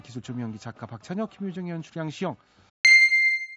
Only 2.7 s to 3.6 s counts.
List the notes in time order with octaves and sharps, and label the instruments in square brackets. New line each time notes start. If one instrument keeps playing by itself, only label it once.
[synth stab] C7